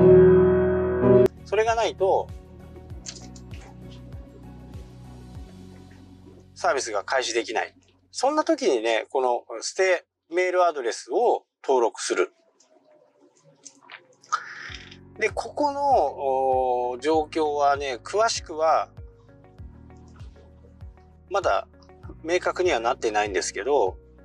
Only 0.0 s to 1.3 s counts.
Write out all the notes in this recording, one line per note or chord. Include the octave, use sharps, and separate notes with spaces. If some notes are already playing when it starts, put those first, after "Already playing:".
Already playing: E2 B2 F#3
B2 G3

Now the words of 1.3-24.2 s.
それがないと、サービスが開始できない。そんな時にね、この捨てメールアドレスを登録する。で、ここの状況はね、詳しくは、まだ明確にはなってないんですけど、